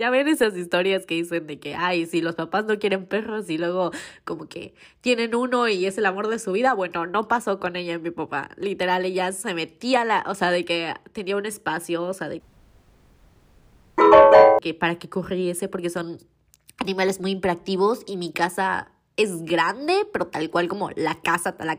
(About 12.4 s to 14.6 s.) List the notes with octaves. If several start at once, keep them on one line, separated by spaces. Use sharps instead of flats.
E4 F#4 G#4 B4 B5 E6
C#5 D#5 A5 C#6
A4 C#5 D#5 F#5 G5 B5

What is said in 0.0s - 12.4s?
Ya ven esas historias que dicen de que, ay, si los papás no quieren perros y luego como que tienen uno y es el amor de su vida. Bueno, no pasó con ella y mi papá. Literal, ella se metía la, o sea, de que tenía un espacio, o sea, de